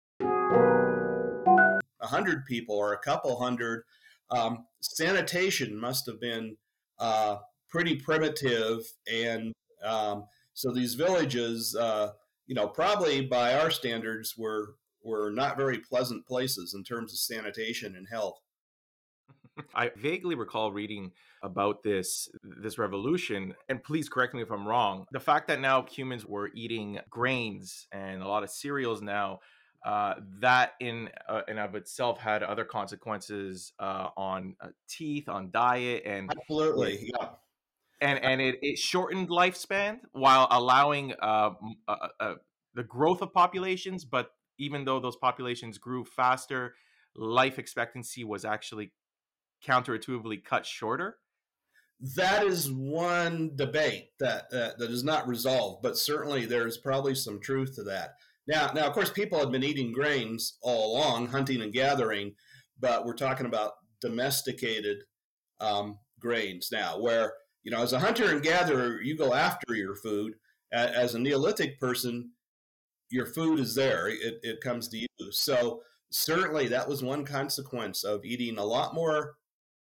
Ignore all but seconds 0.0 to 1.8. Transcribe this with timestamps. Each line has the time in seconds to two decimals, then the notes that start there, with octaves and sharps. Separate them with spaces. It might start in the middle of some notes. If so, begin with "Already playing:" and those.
0.20 C4 F#4 G#4
0.50 B1 D#3 A#3 G4 B4
1.46 G3 F4 F#5
1.58 E5 F#6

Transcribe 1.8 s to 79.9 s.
100 people or a couple hundred. Um, sanitation must have been uh, pretty primitive and um, so these villages, uh, you know, probably by our standards, were were not very pleasant places in terms of sanitation and health. I vaguely recall reading about this this revolution, and please correct me if I'm wrong. The fact that now humans were eating grains and a lot of cereals now, uh, that in uh, and of itself had other consequences uh, on uh, teeth, on diet, and absolutely, yeah and and it, it shortened lifespan while allowing uh, uh, uh, the growth of populations. But even though those populations grew faster, life expectancy was actually counterintuitively cut shorter. That is one debate that uh, that is not resolved, but certainly there's probably some truth to that. Now, now, of course, people had been eating grains all along, hunting and gathering, but we're talking about domesticated um, grains now, where you know, as a hunter and gatherer, you go after your food. As a Neolithic person, your food is there; it, it comes to you. So certainly, that was one consequence of eating a lot more.